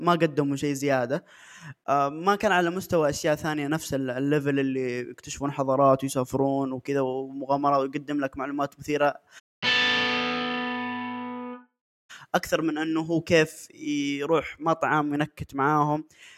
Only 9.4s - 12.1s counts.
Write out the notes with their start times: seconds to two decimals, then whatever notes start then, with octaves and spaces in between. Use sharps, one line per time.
9.64 B3 A4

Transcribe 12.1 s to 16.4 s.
أكثر من أنه هو كيف يروح مطعم ينكت معاهم.